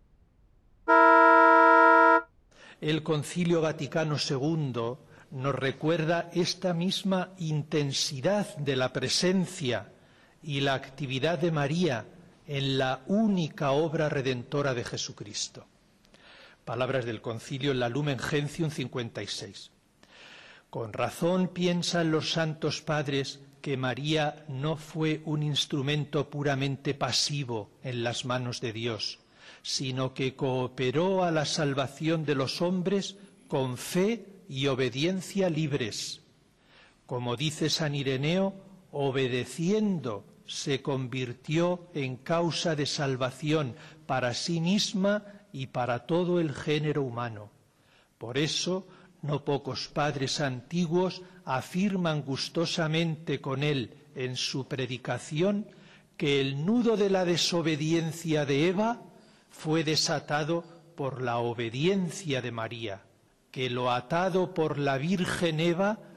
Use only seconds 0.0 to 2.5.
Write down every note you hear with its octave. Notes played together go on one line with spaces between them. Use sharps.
E4 A#4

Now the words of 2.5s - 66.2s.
el Concilio Vaticano II nos recuerda esta misma intensidad de la presencia y la actividad de María en la única obra redentora de Jesucristo. Palabras del concilio en la Lumen Gentium 56. Con razón piensan los santos padres que María no fue un instrumento puramente pasivo en las manos de Dios, sino que cooperó a la salvación de los hombres con fe y obediencia libres. Como dice San Ireneo, obedeciendo se convirtió en causa de salvación para sí misma y para todo el género humano. Por eso, no pocos padres antiguos afirman gustosamente con él en su predicación que el nudo de la desobediencia de Eva fue desatado por la obediencia de María, que lo atado por la Virgen Eva